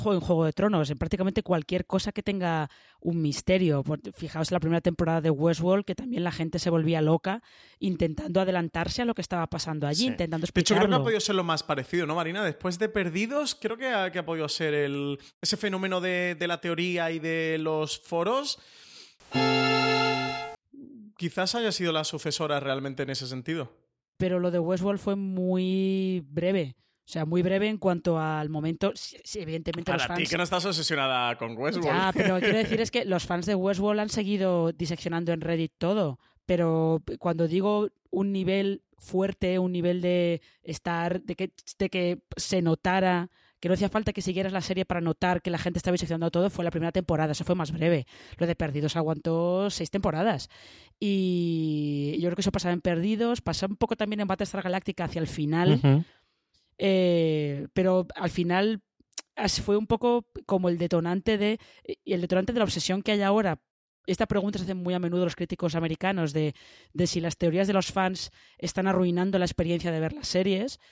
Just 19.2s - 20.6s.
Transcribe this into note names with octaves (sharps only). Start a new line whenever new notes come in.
C3 A4 F5 G#5 E6 F6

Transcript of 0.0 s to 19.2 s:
juego en Juego de Tronos, en prácticamente cualquier cosa que tenga un misterio. Fijaos en la primera temporada de Westworld, que también la gente se volvía loca intentando adelantarse a lo que estaba pasando allí, intentando explicarlo. De hecho, creo que ha podido ser lo más parecido, ¿no, Marina? Después de Perdidos, creo que ha, que ha podido ser el, ese fenómeno de, de la teoría y de los foros